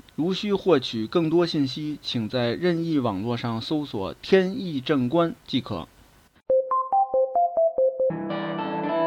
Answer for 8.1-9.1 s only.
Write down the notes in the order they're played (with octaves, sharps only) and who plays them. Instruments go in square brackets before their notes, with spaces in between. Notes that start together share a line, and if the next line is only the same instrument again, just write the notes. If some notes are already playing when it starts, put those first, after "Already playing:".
Already playing: [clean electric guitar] G2 E3
D5
A4
D4
E3 E4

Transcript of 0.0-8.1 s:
如需获取更多信息，请在任意网络上搜索“天意正观”即可。